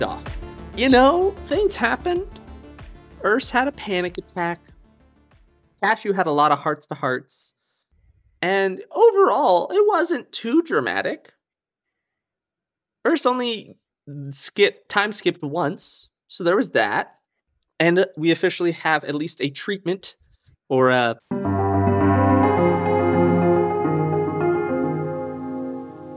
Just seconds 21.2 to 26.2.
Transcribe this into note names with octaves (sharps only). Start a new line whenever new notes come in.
G3
G2
G4
G2
G3
G2
C4
C4
G#4
F3
G#4
G#4
F4
F3
F3
F4
G#4
G#4
D#3
D#3
G#4
D#3
F4
G#4
C4
D#3